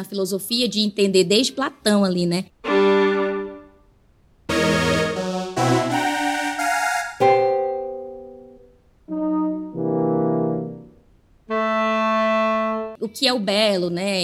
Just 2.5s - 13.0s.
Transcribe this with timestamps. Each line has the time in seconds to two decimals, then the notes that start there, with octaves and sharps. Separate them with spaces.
2.65 G3 D4
4.49 E2 G#2 A#4 C#5 D#5
5.16 F#3
5.56 B2 C4 E4 F#4
5.90 D4 F#5 G5 A#5
6.59 F5 F#5 G#5 A#5
7.20 B3 G4 C5
9.09 F#3 D#4
9.75 C3 E3 F#3 A#3 D4
11.51 A3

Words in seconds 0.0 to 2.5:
A filosofia de entender desde Platão ali, né?